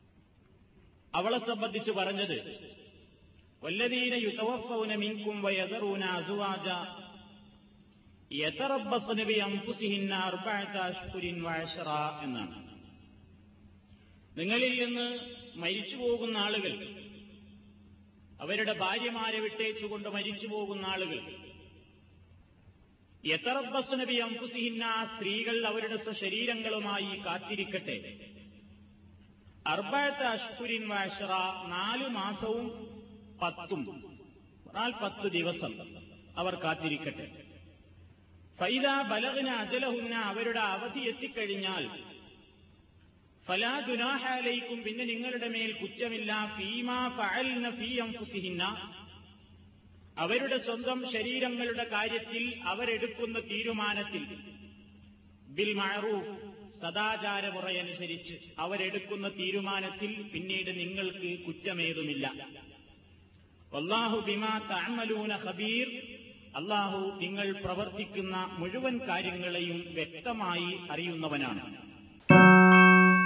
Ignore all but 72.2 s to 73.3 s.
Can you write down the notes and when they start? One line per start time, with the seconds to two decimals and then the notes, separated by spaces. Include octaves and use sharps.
72.29 F#3 C#6 G6 C#7 E7
72.72 C#6 G6 C#7 E7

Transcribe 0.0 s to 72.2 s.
അവളെ സംബന്ധിച്ച് പറഞ്ഞത് വല്ലതീന യുതവഫൗന മിൻകും വയദറൂന അസുവാജ യതറബ്ബസ്ന ബി അൻഫുസിഹിന്ന അർബഅത എന്നാണ്. നിങ്ങളിൽ നിന്ന് മരിച്ചു പോകുന്ന ആളുകൾ. അവരുടെ ഭാര്യമാരെ വിട്ടേച്ചുകൊണ്ട് മരിച്ചു പോകുന്ന ആളുകൾ. എത്ര ബി അംഫുസിഹിന്ന സ്ത്രീകൾ അവരുടെ സ്വശരീരങ്ങളുമായി കാത്തിരിക്കട്ടെ. അർബഅത അഷ്കുരിൻ വാഷറ നാലു മാസവും പത്തും പത്ത് ദിവസം അവർ കാത്തിരിക്കട്ടെ. ഫൈദ ബലഹുന അജലഹുന്ന അവരുടെ അവധി എത്തിക്കഴിഞ്ഞാൽ ഫലാ ദുനാഹാലയിക്കും പിന്നെ നിങ്ങളുടെ മേൽ കുറ്റമില്ല. ഫീമാ ഫഅൽന ഫീ അൻഫുസിഹിന്ന. അവരുടെ സ്വന്തം ശരീരങ്ങളുടെ കാര്യത്തിൽ അവരെടുക്കുന്ന തീരുമാനത്തിൽ ബിൽ മഅറൂഫ് സദാചാരമുറയനുസരിച്ച് അവരെടുക്കുന്ന തീരുമാനത്തിൽ പിന്നീട് നിങ്ങൾക്ക് കുറ്റമേതുമില്ല. അള്ളാഹു ബിമാ താമലൂന ഹബീർ അള്ളാഹു നിങ്ങൾ പ്രവർത്തിക്കുന്ന മുഴുവൻ കാര്യങ്ങളെയും വ്യക്തമായി അറിയുന്നവനാണ്.